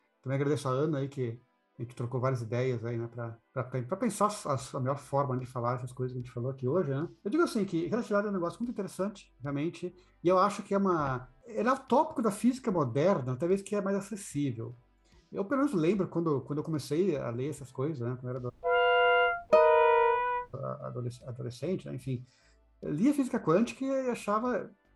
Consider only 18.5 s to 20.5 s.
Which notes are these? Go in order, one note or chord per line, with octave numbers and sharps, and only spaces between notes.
B4 F5
A#4 B4 D#5